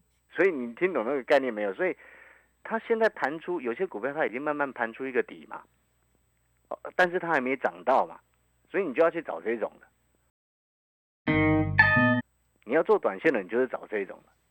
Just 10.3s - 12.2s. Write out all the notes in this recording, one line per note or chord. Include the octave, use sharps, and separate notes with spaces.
G1 D#3 C4
D#5 A5
A#2 B3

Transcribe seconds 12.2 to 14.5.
你要做短线的，你就是找这种的。